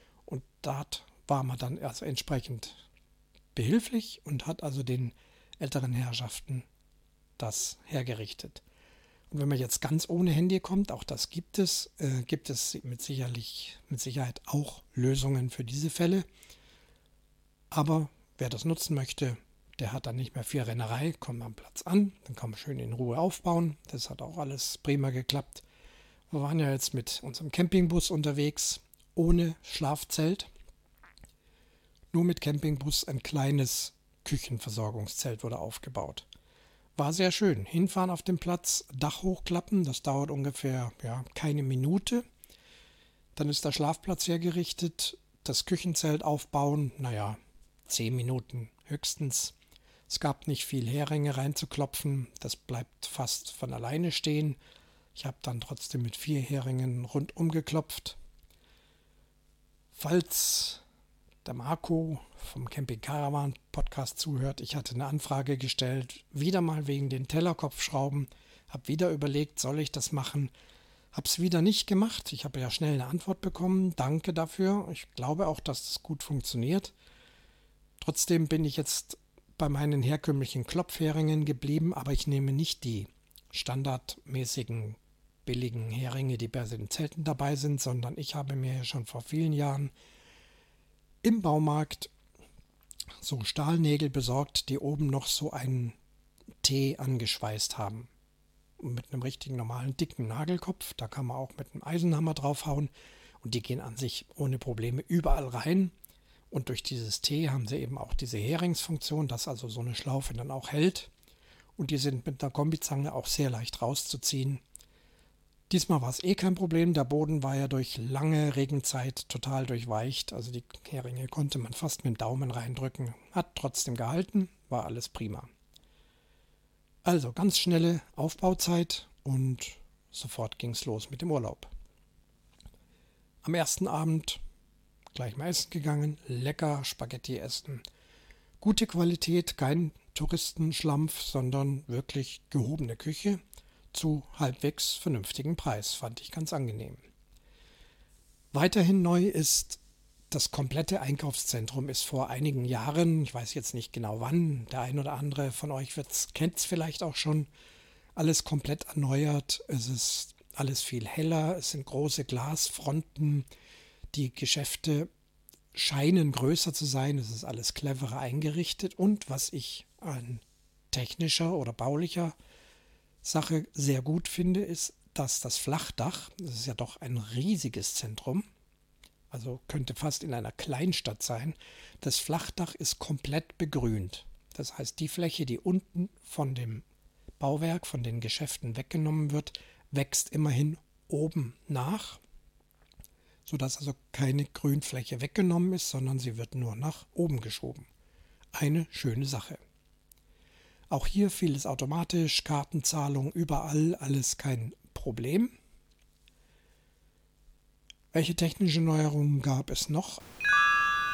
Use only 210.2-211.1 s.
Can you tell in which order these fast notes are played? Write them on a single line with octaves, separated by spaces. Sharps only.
D#7 G#6 F#6 D6 E6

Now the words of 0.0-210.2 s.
Und dort war man dann also entsprechend behilflich und hat also den älteren Herrschaften das hergerichtet. Und wenn man jetzt ganz ohne Handy kommt, auch das gibt es, äh, gibt es mit, sicherlich, mit Sicherheit auch Lösungen für diese Fälle. Aber wer das nutzen möchte, der hat dann nicht mehr viel Rennerei, kommt am Platz an, dann kann man schön in Ruhe aufbauen. Das hat auch alles prima geklappt. Wir waren ja jetzt mit unserem Campingbus unterwegs, ohne Schlafzelt. Nur mit Campingbus ein kleines Küchenversorgungszelt wurde aufgebaut. War sehr schön. Hinfahren auf dem Platz, Dach hochklappen, das dauert ungefähr ja, keine Minute. Dann ist der Schlafplatz hergerichtet, das Küchenzelt aufbauen, naja, zehn Minuten höchstens. Es gab nicht viel Heringe reinzuklopfen, das bleibt fast von alleine stehen. Ich habe dann trotzdem mit vier Heringen rundum geklopft. Falls der Marco vom Camping Caravan Podcast zuhört. Ich hatte eine Anfrage gestellt, wieder mal wegen den Tellerkopfschrauben. Habe wieder überlegt, soll ich das machen? Habe es wieder nicht gemacht. Ich habe ja schnell eine Antwort bekommen. Danke dafür. Ich glaube auch, dass das gut funktioniert. Trotzdem bin ich jetzt bei meinen herkömmlichen Klopfheringen geblieben, aber ich nehme nicht die standardmäßigen billigen Heringe, die bei den Zelten dabei sind, sondern ich habe mir schon vor vielen Jahren im Baumarkt so Stahlnägel besorgt, die oben noch so einen T angeschweißt haben. mit einem richtigen normalen dicken Nagelkopf. Da kann man auch mit einem Eisenhammer draufhauen und die gehen an sich ohne Probleme überall rein. Und durch dieses T haben sie eben auch diese Heringsfunktion, dass also so eine Schlaufe dann auch hält. Und die sind mit einer Kombizange auch sehr leicht rauszuziehen. Diesmal war es eh kein Problem. Der Boden war ja durch lange Regenzeit total durchweicht. Also die Heringe konnte man fast mit dem Daumen reindrücken. Hat trotzdem gehalten, war alles prima. Also ganz schnelle Aufbauzeit und sofort ging es los mit dem Urlaub. Am ersten Abend gleich mal essen gegangen, lecker Spaghetti essen. Gute Qualität, kein Touristenschlampf, sondern wirklich gehobene Küche zu halbwegs vernünftigen Preis. Fand ich ganz angenehm. Weiterhin neu ist, das komplette Einkaufszentrum ist vor einigen Jahren, ich weiß jetzt nicht genau wann, der ein oder andere von euch kennt es vielleicht auch schon, alles komplett erneuert. Es ist alles viel heller, es sind große Glasfronten, die Geschäfte scheinen größer zu sein, es ist alles cleverer eingerichtet und was ich an technischer oder baulicher Sache sehr gut finde, ist, dass das Flachdach, das ist ja doch ein riesiges Zentrum, also könnte fast in einer Kleinstadt sein, das Flachdach ist komplett begrünt. Das heißt, die Fläche, die unten von dem Bauwerk, von den Geschäften weggenommen wird, wächst immerhin oben nach, sodass also keine Grünfläche weggenommen ist, sondern sie wird nur nach oben geschoben. Eine schöne Sache. Auch hier vieles automatisch, Kartenzahlung überall, alles kein Problem. Welche technische Neuerungen gab es noch?